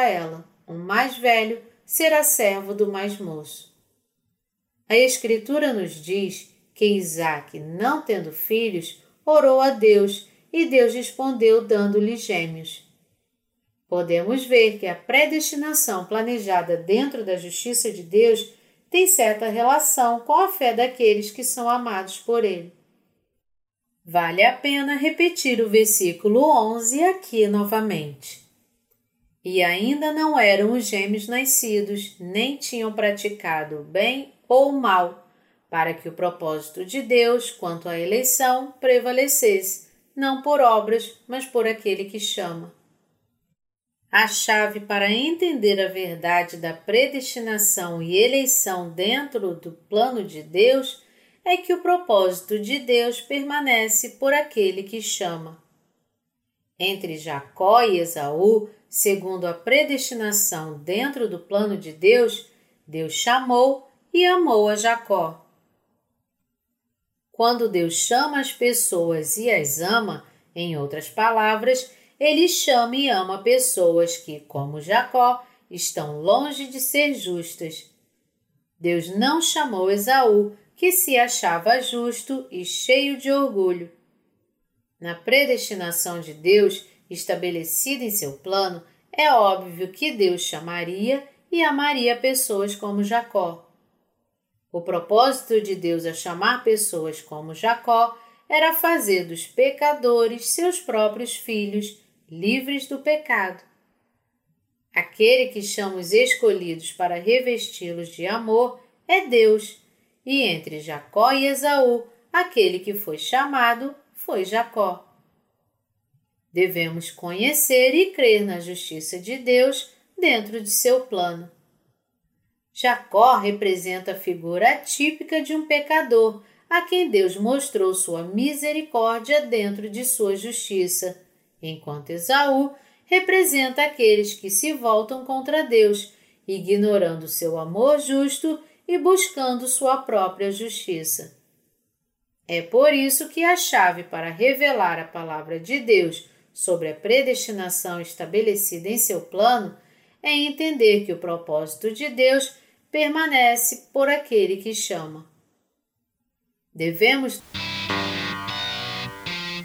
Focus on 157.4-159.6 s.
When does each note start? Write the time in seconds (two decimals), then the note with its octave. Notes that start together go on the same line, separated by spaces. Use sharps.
157.55 G2 E4
157.90 G2 F3 G#3
158.48 B1 F#5
159.27 F3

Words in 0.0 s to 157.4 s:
ela: o mais velho será servo do mais moço. A Escritura nos diz que Isaac, não tendo filhos, orou a Deus e Deus respondeu dando-lhe gêmeos. Podemos ver que a predestinação planejada dentro da justiça de Deus tem certa relação com a fé daqueles que são amados por Ele. Vale a pena repetir o versículo 11 aqui novamente. E ainda não eram os gêmeos nascidos, nem tinham praticado bem ou mal, para que o propósito de Deus quanto à eleição prevalecesse, não por obras, mas por aquele que chama. A chave para entender a verdade da predestinação e eleição dentro do plano de Deus é que o propósito de Deus permanece por aquele que chama. Entre Jacó e Esaú, segundo a predestinação dentro do plano de Deus, Deus chamou e amou a Jacó. Quando Deus chama as pessoas e as ama, em outras palavras, ele chama e ama pessoas que, como Jacó, estão longe de ser justas. Deus não chamou Esaú que se achava justo e cheio de orgulho. Na predestinação de Deus, estabelecida em seu plano, é óbvio que Deus chamaria e amaria pessoas como Jacó. O propósito de Deus a chamar pessoas como Jacó era fazer dos pecadores seus próprios filhos, livres do pecado. Aquele que chama os escolhidos para revesti-los de amor é Deus, e entre Jacó e Esaú, aquele que foi chamado foi Jacó. Devemos conhecer e crer na justiça de Deus dentro de seu plano. Jacó representa a figura típica de um pecador a quem Deus mostrou sua misericórdia dentro de sua justiça, enquanto Esaú representa aqueles que se voltam contra Deus, ignorando seu amor justo e buscando sua própria justiça. É por isso que a chave para revelar a palavra de Deus sobre a predestinação estabelecida em seu plano é entender que o propósito de Deus permanece por aquele que chama. Devemos